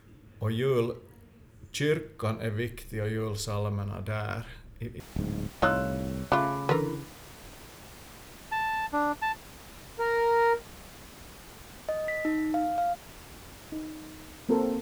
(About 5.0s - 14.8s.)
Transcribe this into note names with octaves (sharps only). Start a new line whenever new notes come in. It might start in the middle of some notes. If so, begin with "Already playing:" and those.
D1 G#2
C2 A2 D#4 F4 C#5 E6 F#6
C#3 A3 F4 B5 D6 F#6
D3 E3 A#4 B4
A5
D4
A5
A#4
D#5
B6
D#4
F5
F5
D#4
A#3 C4 F#4 A4 A#4 C5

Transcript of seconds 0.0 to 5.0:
Och julkyrkan är viktig och julsalmerna där. I,